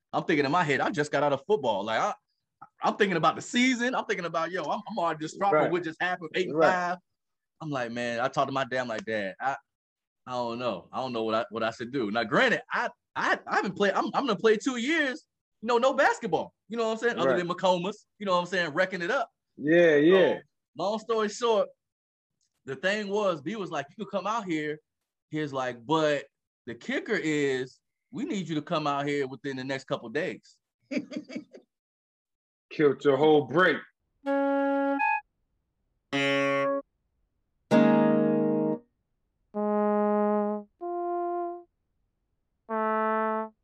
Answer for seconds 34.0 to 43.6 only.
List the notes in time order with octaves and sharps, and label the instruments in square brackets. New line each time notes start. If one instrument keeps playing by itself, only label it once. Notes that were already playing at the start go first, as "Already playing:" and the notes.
[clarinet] C#4 [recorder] C#5
[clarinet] G#5 [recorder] A5
[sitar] C#3
[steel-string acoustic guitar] D#3 G#3 A#3 C#4 D#4
[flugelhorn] G#3
F4
A3